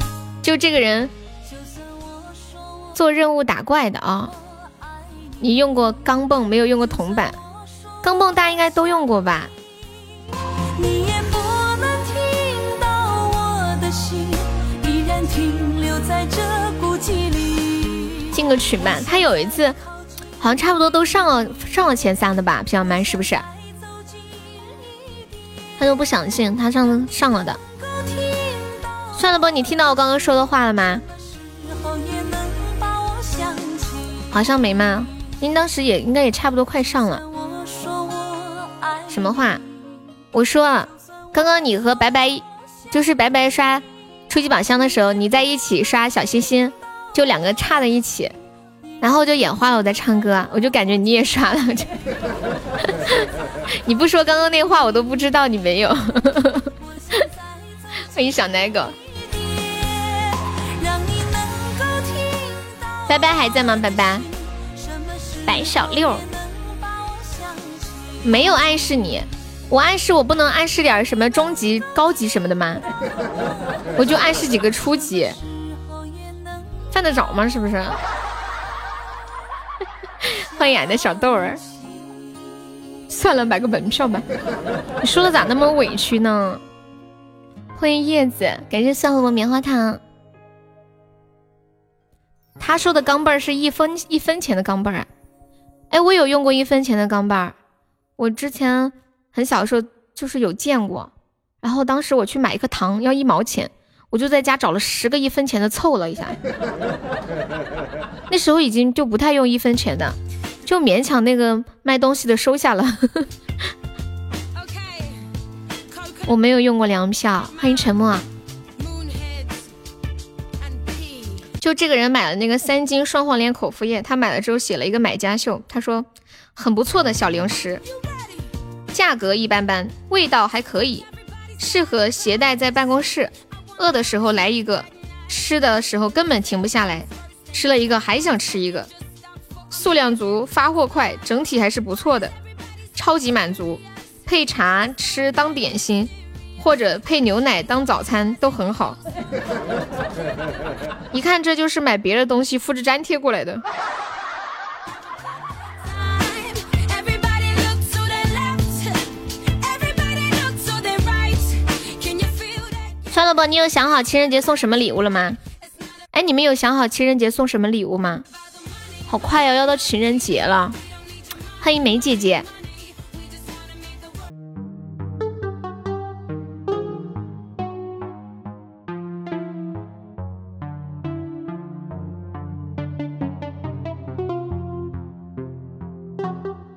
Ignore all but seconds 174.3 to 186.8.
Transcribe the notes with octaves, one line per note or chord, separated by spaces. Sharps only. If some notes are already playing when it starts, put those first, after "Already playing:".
Already playing: D#3
G2
G2
A4
G2 G4
F#4
G2 G4
D#3
G4
F3 G#4
G#2
G#2 F#4
G#2
G#2
F3
F4
F3 E4
G#2
F#2
D3
D3 E4
F3
F#2
D3
D3 D4
D4
F#2 C#4
D4
C3 D#4
E4
C3
F#4
F4
F2
F2
C3
F2
G4
F2 F#4
G4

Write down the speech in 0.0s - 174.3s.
就这个人做任务打怪的啊，你用过钢镚没有用过铜板？钢镚大家应该都用过吧？在这孤寂里。进个群吧。他有一次好像差不多都上了上了前三的吧，皮小曼是不是？他都不相信他上上了的。算了不，你听到我刚刚说的话了吗？好像没吗？您当时也应该也差不多快上了。什么话？我说，刚刚你和白白，就是白白刷初级宝箱的时候，你在一起刷小心心，就两个差在一起，然后就眼花了。我在唱歌，我就感觉你也刷了。你不说刚刚那话，我都不知道你没有。欢迎小奶狗，让你能够听到白白还在吗？白白，什么是白小六。没有暗示你，我暗示我不能暗示点什么中级、高级什么的吗？我就暗示几个初级。犯得着吗？是不是？欢迎俺的小豆儿。算了，买个门票吧。你说的咋那么委屈呢？欢迎叶子，感谢三盒棉花糖。他说的钢镚是一分一分钱的钢镚儿。哎，我有用过一分钱的钢镚儿，我之前很小的时候就是有见过。然后当时我去买一颗糖要一毛钱，我就在家找了十个一分钱的凑了一下。那时候已经就不太用一分钱的，就勉强那个卖东西的收下了。我没有用过粮票，欢迎沉默。就这个人买了那个三斤双黄连口服液，他买了之后写了一个买家秀，他说很不错的小零食，价格一般般，味道还可以，适合携带在办公室，饿的时候来一个，吃的时候根本停不下来，吃了一个还想吃一个，数量足，发货快，整体还是不错的，超级满足，配茶吃当点心。或者配牛奶当早餐都很好，一看这就是买别的东西复制粘贴过来的。That? 算了吧，你有想好情人节送什么礼物了吗？哎，你们有想好情人节送什么礼物吗？好快呀、要到情人节了。欢迎梅姐姐。